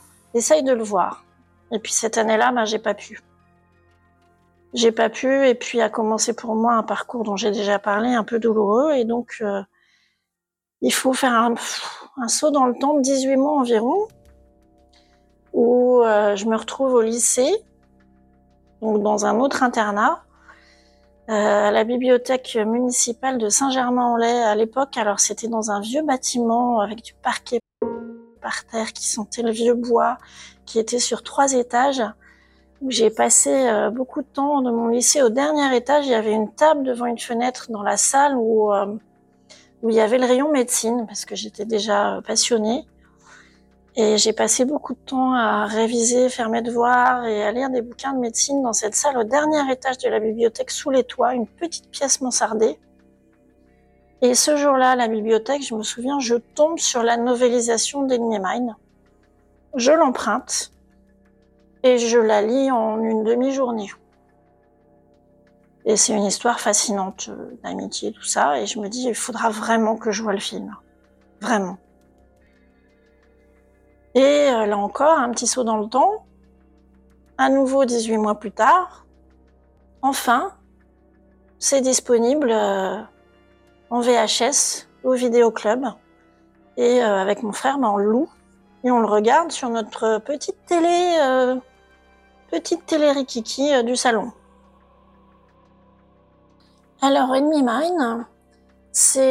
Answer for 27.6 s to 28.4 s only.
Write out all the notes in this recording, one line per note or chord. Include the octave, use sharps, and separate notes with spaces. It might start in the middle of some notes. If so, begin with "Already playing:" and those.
A#3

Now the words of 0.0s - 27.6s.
essaye de le voir. Et puis cette année-là, ben j'ai pas pu. J'ai pas pu, et puis a commencé pour moi un parcours dont j'ai déjà parlé, un peu douloureux, et donc euh, il faut faire un, un saut dans le temps de 18 mois environ, où je me retrouve au lycée, donc dans un autre internat, à la bibliothèque municipale de Saint-Germain-en-Laye à l'époque. Alors c'était dans un vieux bâtiment avec du parquet